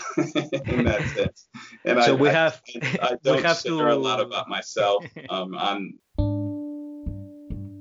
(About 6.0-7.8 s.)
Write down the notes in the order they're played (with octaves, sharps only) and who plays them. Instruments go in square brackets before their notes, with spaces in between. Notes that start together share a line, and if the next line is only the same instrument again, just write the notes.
[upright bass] G#2 [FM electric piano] D4
[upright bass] G2
G2